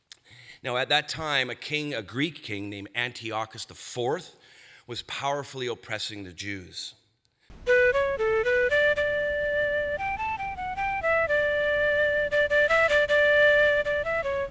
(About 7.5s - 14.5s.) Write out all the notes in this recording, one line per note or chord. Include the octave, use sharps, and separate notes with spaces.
B4
C#5
A4
B4
D5
D5
G5
A5
G5
F#5
G5
E5
D5
D5
D5
E5
D5
D5
D5
E5
C#5